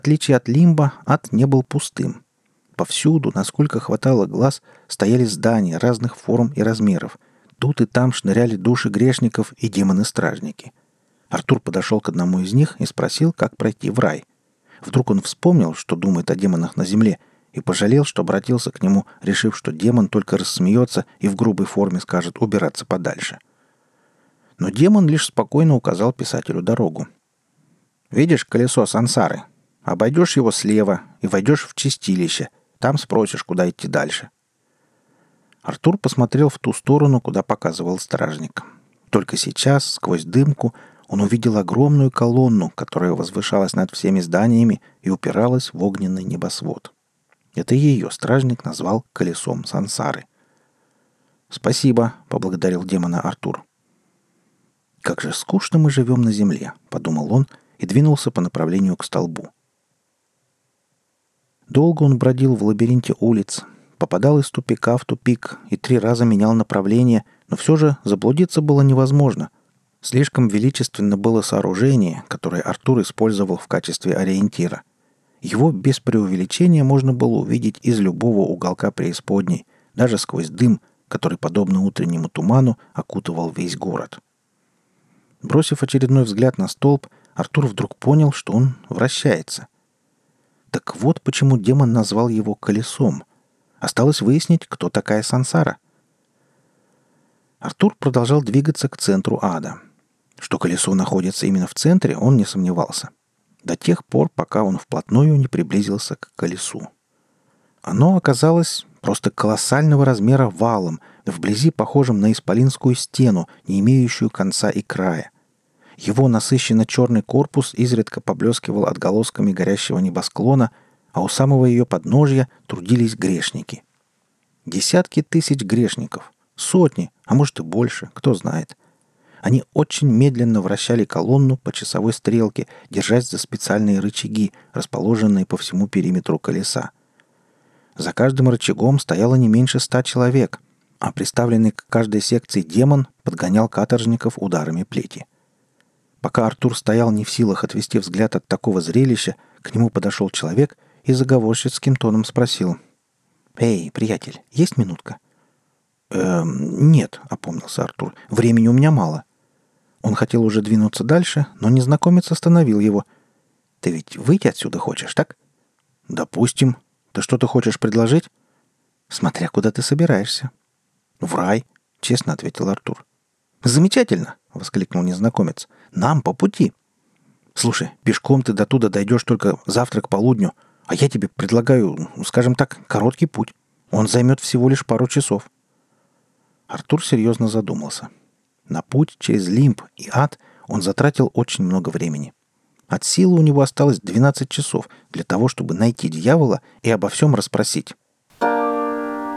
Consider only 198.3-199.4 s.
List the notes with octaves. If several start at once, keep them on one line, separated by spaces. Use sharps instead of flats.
A#3 D4 G4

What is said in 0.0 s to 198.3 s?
отличие от Лимба, ад не был пустым. Повсюду, насколько хватало глаз, стояли здания разных форм и размеров. Тут и там шныряли души грешников и демоны-стражники– Артур подошел к одному из них и спросил, как пройти в рай. Вдруг он вспомнил, что думает о демонах на земле, и пожалел, что обратился к нему, решив, что демон только рассмеется и в грубой форме скажет убираться подальше. Но демон лишь спокойно указал писателю дорогу. «Видишь колесо сансары? Обойдешь его слева и войдешь в чистилище. Там спросишь, куда идти дальше». Артур посмотрел в ту сторону, куда показывал стражник. Только сейчас, сквозь дымку, он увидел огромную колонну, которая возвышалась над всеми зданиями и упиралась в огненный небосвод. Это ее стражник назвал колесом сансары. «Спасибо»,— поблагодарил демона Артур. «Как же скучно мы живем на земле»,— подумал он и двинулся по направлению к столбу. Долго он бродил в лабиринте улиц, попадал из тупика в тупик и три раза менял направление, но все же заблудиться было невозможно— Слишком величественно было сооружение, которое Артур использовал в качестве ориентира. Его без преувеличения можно было увидеть из любого уголка преисподней, даже сквозь дым, который, подобно утреннему туману, окутывал весь город. Бросив очередной взгляд на столб, Артур вдруг понял, что он вращается. Так вот почему демон назвал его колесом. Осталось выяснить, кто такая Сансара. Артур продолжал двигаться к центру ада— что колесо находится именно в центре, он не сомневался. До тех пор, пока он вплотную не приблизился к колесу. Оно оказалось просто колоссального размера валом, вблизи похожим на исполинскую стену, не имеющую конца и края. Его насыщенно черный корпус изредка поблескивал отголосками горящего небосклона, а у самого ее подножья трудились грешники. Десятки тысяч грешников, сотни, а может и больше, кто знает. Они очень медленно вращали колонну по часовой стрелке, держась за специальные рычаги, расположенные по всему периметру колеса. За каждым рычагом стояло не меньше ста человек, а приставленный к каждой секции демон подгонял каторжников ударами плети. Пока Артур стоял не в силах отвести взгляд от такого зрелища, к нему подошел человек и заговорщицким тоном спросил. «Эй, приятель, есть минутка?» «Эм, нет»,— опомнился Артур. «Времени у меня мало». Он хотел уже двинуться дальше, но незнакомец остановил его. «Ты ведь выйти отсюда хочешь, так?» «Допустим. Ты что-то хочешь предложить?» «Смотря куда ты собираешься». «В рай»,— честно ответил Артур. «Замечательно!»— воскликнул незнакомец. «Нам по пути!» «Слушай, пешком ты до туда дойдешь только завтра к полудню, а я тебе предлагаю, скажем так, короткий путь. Он займет всего лишь пару часов». Артур серьезно задумался— на путь через Лимб и ад он затратил очень много времени. От силы у него осталось 12 часов для того, чтобы найти дьявола и обо всем расспросить.